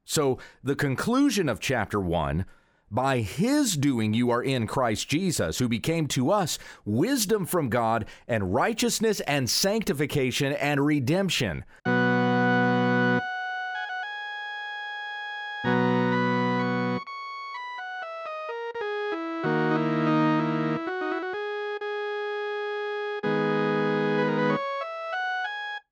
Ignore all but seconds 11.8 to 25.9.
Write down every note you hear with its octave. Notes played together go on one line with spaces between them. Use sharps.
B2 F#3 B3 F#5
G#5
F#5
G#5
B2 F#3 B3 A#5
B5
C#6
C#6
B5
F#5
E5
D#5
A#4
A#4
G#4
E4
D#3 A#3 F#4
D#4
E4
D#4
E4
F#4
D#4
E4
F#4
G#4
G#4
D#3 G#3 B3 G#4
B4
A#4
B4
C#5
E5
F#5
G#5